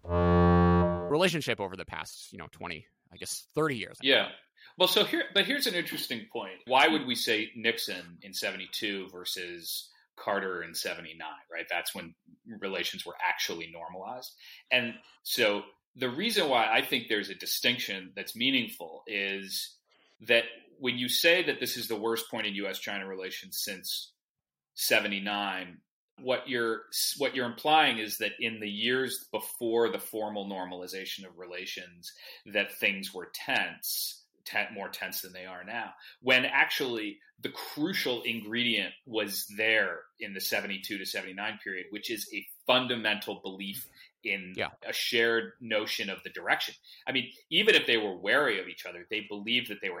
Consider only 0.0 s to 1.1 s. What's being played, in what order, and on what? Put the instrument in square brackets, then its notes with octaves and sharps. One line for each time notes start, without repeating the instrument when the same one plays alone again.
[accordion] F2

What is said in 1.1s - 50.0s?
relationship over the past, you know, 20, I guess 30 years? Yeah. Well, so here, but here's an interesting point. Why would we say Nixon in 72 versus Carter in 79, right? That's when relations were actually normalized. And so the reason why I think there's a distinction that's meaningful is that when you say that this is the worst point in US China relations since 79, what you're what you're implying is that in the years before the formal normalization of relations that things were tense ten, more tense than they are now when actually the crucial ingredient was there in the 72 to 79 period which is a fundamental belief in Yeah. a shared notion of the direction i mean even if they were wary of each other they believed that they were